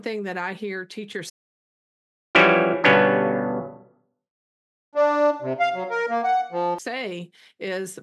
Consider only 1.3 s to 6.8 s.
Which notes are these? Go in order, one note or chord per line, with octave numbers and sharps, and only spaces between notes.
E3 F3 G3 C#4 E4 F#4
G1 G2 B2 B3 C#4 D4
D4
C3
F5
F#3
A#4
A#3
F#5
F3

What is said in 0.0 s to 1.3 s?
thing that i hear teachers